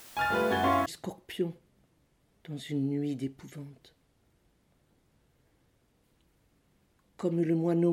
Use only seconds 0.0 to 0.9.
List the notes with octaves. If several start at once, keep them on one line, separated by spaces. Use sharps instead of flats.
G#5 F6 A6
G3 A3 F4 B4
F#2 F#4 G#5 G#6 A6 G7
C#4 E4 F5 C6 C#6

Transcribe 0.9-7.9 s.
scorpion dans une nuit d'épouvante. Comme le moineau,